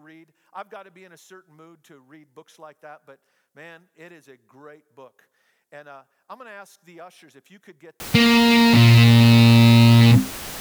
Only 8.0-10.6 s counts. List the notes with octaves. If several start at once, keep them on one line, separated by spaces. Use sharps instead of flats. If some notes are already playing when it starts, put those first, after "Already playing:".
A#3
A#2